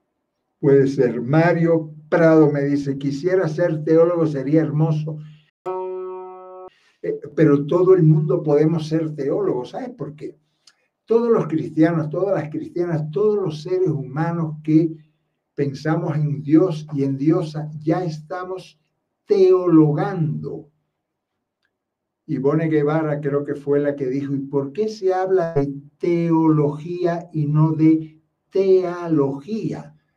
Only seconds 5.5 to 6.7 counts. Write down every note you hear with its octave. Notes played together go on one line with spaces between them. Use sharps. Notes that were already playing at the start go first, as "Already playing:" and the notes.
F#3